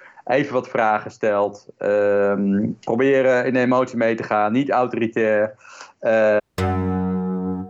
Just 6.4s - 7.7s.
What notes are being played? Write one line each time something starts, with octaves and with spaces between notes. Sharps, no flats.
F#2